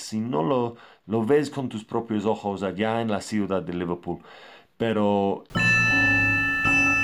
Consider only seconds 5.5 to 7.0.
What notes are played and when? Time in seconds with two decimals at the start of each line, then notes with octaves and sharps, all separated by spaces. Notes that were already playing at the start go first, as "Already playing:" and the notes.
5.55 A#2 F3 B3 E6 A6 E7
5.88 G#1 C#4
6.65 G1 C4 C#4 E6 E7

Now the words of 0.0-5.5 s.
si no lo, lo ves con tus propios ojos allá en la ciudad de Liverpool. Pero